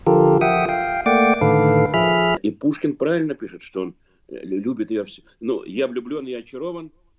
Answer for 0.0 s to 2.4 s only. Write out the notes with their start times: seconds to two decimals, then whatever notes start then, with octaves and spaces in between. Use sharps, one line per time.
0.07 D3 F3 F4 G4 A4 A#4
0.41 F3 E5 F#5 G5 D#6
0.69 F5 G5
1.06 A3 A#3 D5 F#5 G5 D6
1.41 A2 D3 D#3 A4 B4 F5
1.94 F3 G#4 E5 B5 F6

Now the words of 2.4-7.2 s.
И Пушкин правильно пишет, что он любит ее все. Ну, я влюблен, я очарован,